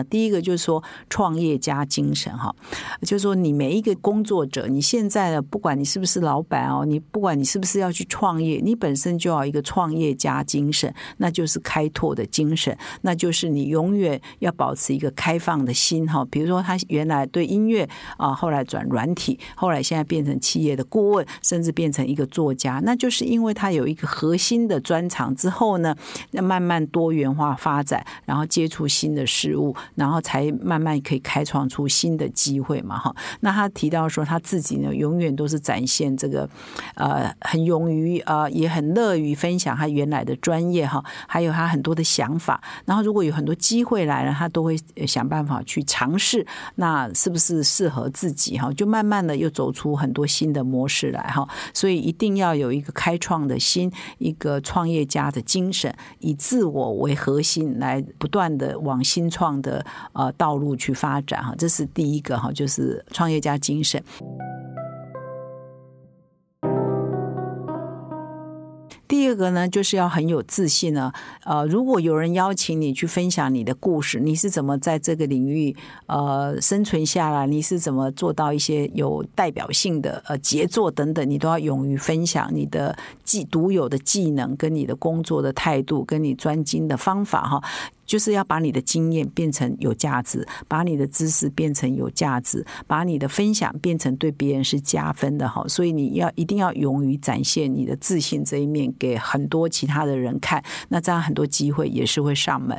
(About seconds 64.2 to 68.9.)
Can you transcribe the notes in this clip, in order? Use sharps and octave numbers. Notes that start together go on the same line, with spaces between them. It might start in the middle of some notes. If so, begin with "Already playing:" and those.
Already playing: C3 E3 G3
F#5
E5
C5
C3 E3 G3 D#4
A4
G4
F#4
F#4
D#4
E4
D#4